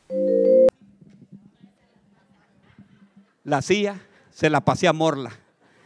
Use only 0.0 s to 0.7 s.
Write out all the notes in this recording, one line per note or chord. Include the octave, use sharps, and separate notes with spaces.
G3 D4 F4 C5
A#4
A#3 F4 C5